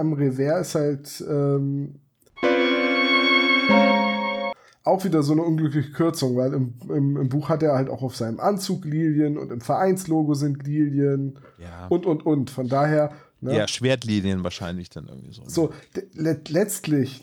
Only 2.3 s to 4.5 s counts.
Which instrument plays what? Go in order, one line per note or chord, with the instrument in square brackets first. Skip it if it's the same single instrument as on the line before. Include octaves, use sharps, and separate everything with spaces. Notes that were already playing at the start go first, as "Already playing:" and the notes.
[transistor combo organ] C4 C#4 [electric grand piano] F4 B4 D5 [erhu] C#6
[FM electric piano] G#3 F5 [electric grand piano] C5 C#5 A#5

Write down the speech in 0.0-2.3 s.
am Revers ist halt ähm,